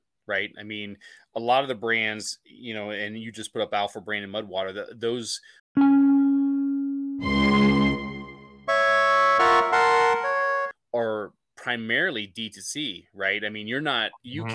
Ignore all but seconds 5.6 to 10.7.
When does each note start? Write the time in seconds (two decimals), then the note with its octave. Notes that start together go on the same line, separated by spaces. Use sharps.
5.77 C#4 G#5
7.22 C#2 C6
8.68 C#5 E5 C#6
9.39 F4 A#4 E5 F#5 C#6 F6
9.72 A#4 F#5 A5 C6
10.24 C#5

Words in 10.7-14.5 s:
are primarily D2C, right? I mean, you're not you mm-hmm.